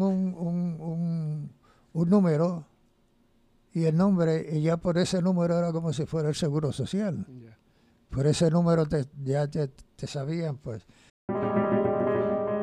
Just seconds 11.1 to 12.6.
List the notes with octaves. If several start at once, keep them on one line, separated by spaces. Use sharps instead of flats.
G3
G#3
G3
G#3
G3
G#3
G3
G#3
G3
G#3
G3
G#3
G3
G#3
G3
G#3